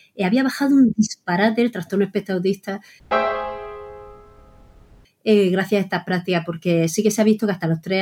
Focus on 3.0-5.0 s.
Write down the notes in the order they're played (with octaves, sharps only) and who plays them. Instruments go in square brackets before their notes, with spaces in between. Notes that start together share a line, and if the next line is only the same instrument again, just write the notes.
[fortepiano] G#4 C5 E5 G5 C#6